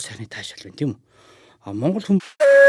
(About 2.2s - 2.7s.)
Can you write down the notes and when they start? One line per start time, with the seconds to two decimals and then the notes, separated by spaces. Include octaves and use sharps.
2.40 D#5
2.44 C#5